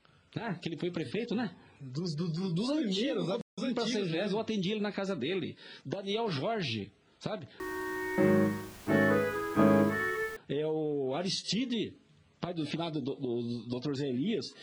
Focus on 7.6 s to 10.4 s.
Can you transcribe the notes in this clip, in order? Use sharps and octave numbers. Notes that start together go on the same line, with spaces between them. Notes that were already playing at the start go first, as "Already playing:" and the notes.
Already playing: D#4 F#4
G#2 D#3 F#3
G#2 D#3 A3 C#4 F#4 A4
G#4 B4
E4 G#4
G#2 D#3 A3 C#4 E4 G#4
F#4 A4
A4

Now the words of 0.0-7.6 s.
né? que ele foi prefeito, né? Dos, do- do- dos primeiros, lá, dos antigos. né? São eu atendi ele na casa dele. Daniel Jorge, sabe?